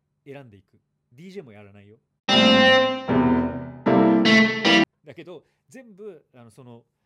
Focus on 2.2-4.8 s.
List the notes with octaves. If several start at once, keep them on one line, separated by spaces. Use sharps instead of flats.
A#1 A2 G3 C4
E1 E2 C3
C3 G3 A#3 E4 A4
A3
E3 G3 A#3 E4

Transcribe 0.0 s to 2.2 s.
選んでいく。DJ もやらないよ。